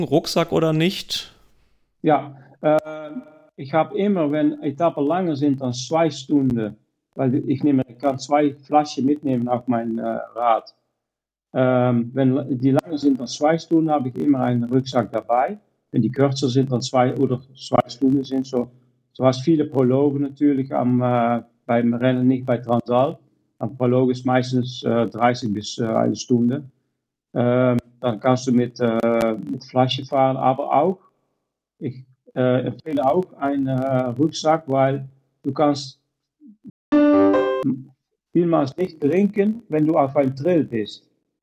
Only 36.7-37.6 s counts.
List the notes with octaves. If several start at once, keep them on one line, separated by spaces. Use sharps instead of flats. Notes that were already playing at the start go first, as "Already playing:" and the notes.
D4
G4
C5